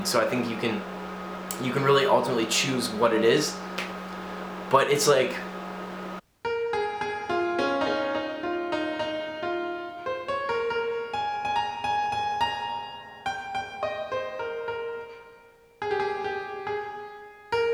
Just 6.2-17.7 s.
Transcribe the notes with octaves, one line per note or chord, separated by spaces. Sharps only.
A#4
G#4
G#4
F4
C#4
D#4
C#4
D#4
F4
D#4
D#4
F4
C5
C#5
A#4
A#4
G#5
G#5
A#5
G#5
G#5
A#5
G5
G5
D#5
C5
A#4
A#4
G#4
G4
G#4
G4
G#4
A#4